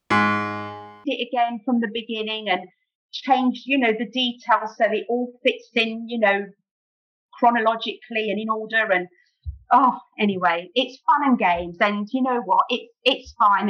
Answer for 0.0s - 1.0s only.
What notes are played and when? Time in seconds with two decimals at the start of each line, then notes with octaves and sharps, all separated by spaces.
0.10 G#2